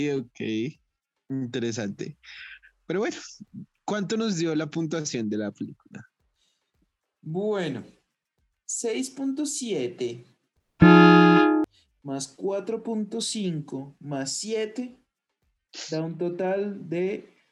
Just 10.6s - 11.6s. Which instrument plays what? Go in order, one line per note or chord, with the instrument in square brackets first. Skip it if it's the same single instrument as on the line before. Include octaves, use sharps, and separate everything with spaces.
[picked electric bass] F3 [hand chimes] D#4 [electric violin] F4 G#4